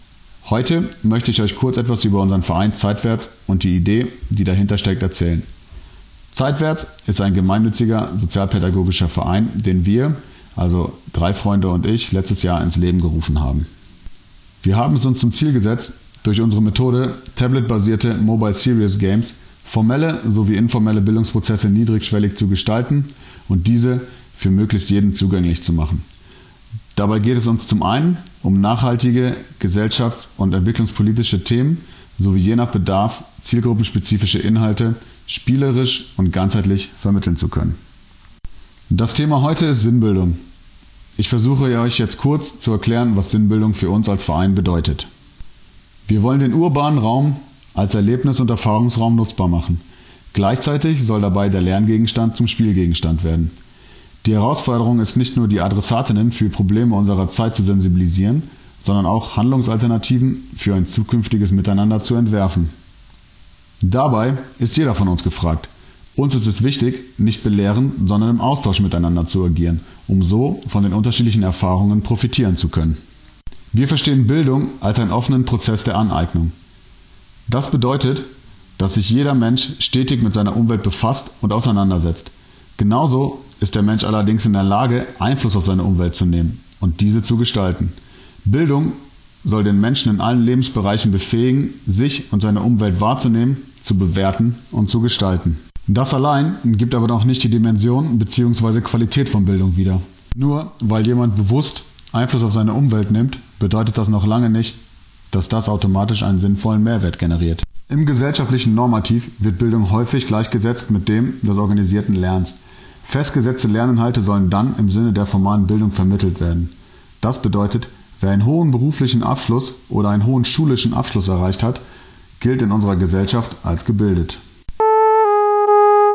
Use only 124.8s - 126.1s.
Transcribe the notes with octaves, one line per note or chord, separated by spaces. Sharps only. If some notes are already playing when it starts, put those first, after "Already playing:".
Already playing: A4
G#4
G#4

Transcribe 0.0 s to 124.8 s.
Heute möchte ich euch kurz etwas über unseren Verein Zeitwärts und die Idee, die dahinter steckt, erzählen. Zeitwärts ist ein gemeinnütziger sozialpädagogischer Verein, den wir, also drei Freunde und ich, letztes Jahr ins Leben gerufen haben. Wir haben es uns zum Ziel gesetzt, durch unsere Methode tablet-basierte Mobile Serious Games formelle sowie informelle Bildungsprozesse niedrigschwellig zu gestalten und diese für möglichst jeden zugänglich zu machen. Dabei geht es uns zum einen um nachhaltige gesellschafts- und entwicklungspolitische Themen sowie je nach Bedarf zielgruppenspezifische Inhalte spielerisch und ganzheitlich vermitteln zu können. Das Thema heute ist Sinnbildung. Ich versuche euch jetzt kurz zu erklären, was Sinnbildung für uns als Verein bedeutet. Wir wollen den urbanen Raum als Erlebnis- und Erfahrungsraum nutzbar machen. Gleichzeitig soll dabei der Lerngegenstand zum Spielgegenstand werden. Die Herausforderung ist nicht nur die Adressatinnen für Probleme unserer Zeit zu sensibilisieren, sondern auch Handlungsalternativen für ein zukünftiges Miteinander zu entwerfen. Dabei ist jeder von uns gefragt. Uns ist es wichtig, nicht belehrend, sondern im Austausch miteinander zu agieren, um so von den unterschiedlichen Erfahrungen profitieren zu können. Wir verstehen Bildung als einen offenen Prozess der Aneignung. Das bedeutet, dass sich jeder Mensch stetig mit seiner Umwelt befasst und auseinandersetzt. Genauso ist der Mensch allerdings in der Lage, Einfluss auf seine Umwelt zu nehmen und diese zu gestalten. Bildung soll den Menschen in allen Lebensbereichen befähigen, sich und seine Umwelt wahrzunehmen, zu bewerten und zu gestalten. Das allein gibt aber noch nicht die Dimension bzw. Qualität von Bildung wieder. Nur weil jemand bewusst Einfluss auf seine Umwelt nimmt, bedeutet das noch lange nicht, dass das automatisch einen sinnvollen Mehrwert generiert. Im gesellschaftlichen Normativ wird Bildung häufig gleichgesetzt mit dem des organisierten Lernens. Festgesetzte Lerninhalte sollen dann im Sinne der formalen Bildung vermittelt werden. Das bedeutet, wer einen hohen beruflichen Abschluss oder einen hohen schulischen Abschluss erreicht hat, gilt in unserer Gesellschaft als gebildet.